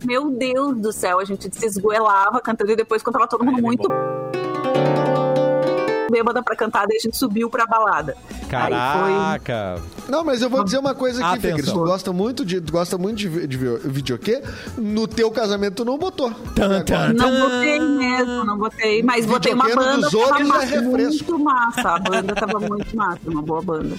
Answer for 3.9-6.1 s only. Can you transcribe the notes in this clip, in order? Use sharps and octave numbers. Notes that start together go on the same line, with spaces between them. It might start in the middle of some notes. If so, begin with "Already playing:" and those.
Already playing: C3 D#3 G3 G4 A4
F#4
D#4
D4
C4
D3 F#3 A#3 D4
D#4
D4
C4
D4
D4
D#4 F#4
G4
A4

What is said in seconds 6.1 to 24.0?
bêbada pra cantar, daí a gente subiu pra balada. Caraca. Não, mas eu vou dizer uma coisa aqui. Fê, que tu gosta muito de, tu gosta muito de, de vi- videokê. No teu casamento tu não botou. Tan, tan. foi. Não botei mesmo, não botei. Mas botei uma banda dos que tava outros é muito massa. A banda tava muito massa, uma boa banda.